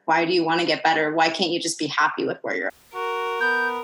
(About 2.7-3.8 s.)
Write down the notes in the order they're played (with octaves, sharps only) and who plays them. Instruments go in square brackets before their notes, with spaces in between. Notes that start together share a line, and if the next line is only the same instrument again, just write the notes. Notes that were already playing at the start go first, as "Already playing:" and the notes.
[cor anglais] F#4 [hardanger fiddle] A#4
[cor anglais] B3 [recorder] G6